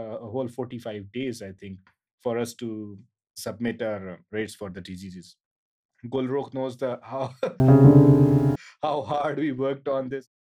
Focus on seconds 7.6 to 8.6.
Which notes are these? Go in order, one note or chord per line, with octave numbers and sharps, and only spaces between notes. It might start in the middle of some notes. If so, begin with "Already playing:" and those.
Already playing: C3
C#3
D3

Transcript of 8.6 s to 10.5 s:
how hard we worked on this.